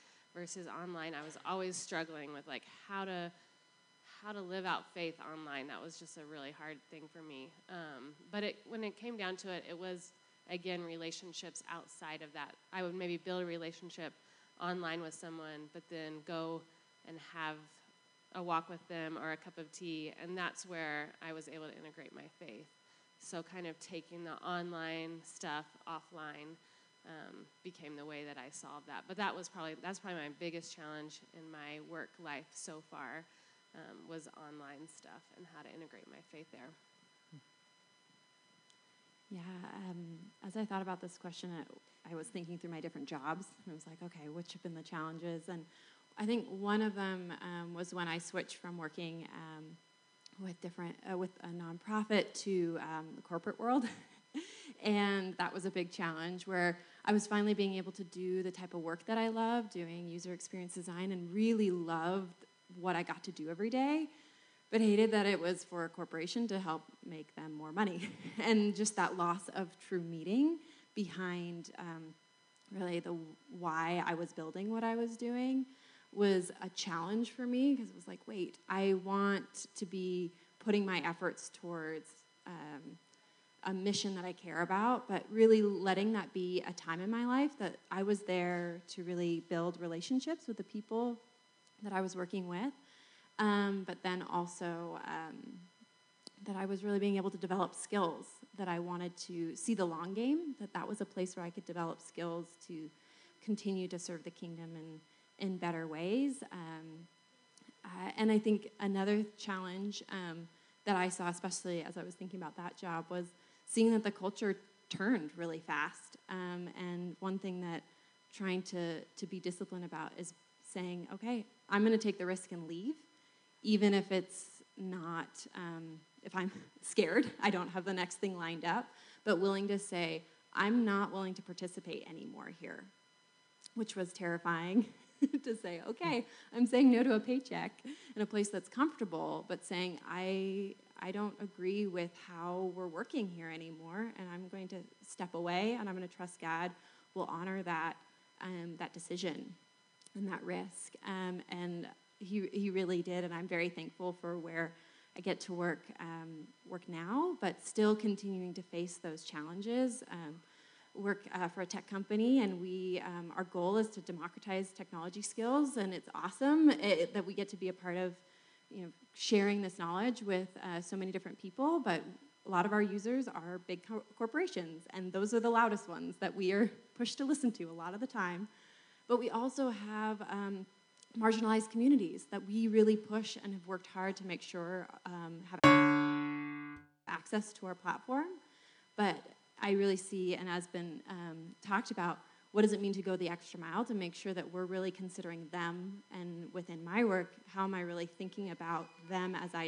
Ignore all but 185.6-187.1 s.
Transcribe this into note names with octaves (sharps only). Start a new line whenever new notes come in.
D3 C#5